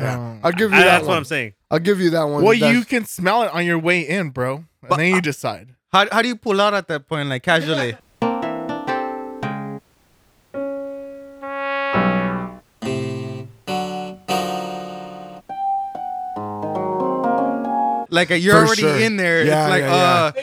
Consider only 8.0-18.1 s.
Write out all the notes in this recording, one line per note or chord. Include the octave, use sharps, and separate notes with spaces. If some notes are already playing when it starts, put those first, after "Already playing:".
A#3 C4 D4
E3 E5
D4
C4 G4 A4 C5
C#3 G#3 G5
C#4
C#4
B1 G3 E6
A2 C3
D3 F#3
D3 F3 F#3 D#4 A#4
G5
F#5
G#2
D#3
F#3
C4
A#3
C#4
G#5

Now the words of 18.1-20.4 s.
Like uh, you're For already sure. in there. Yeah, it's like, yeah, yeah.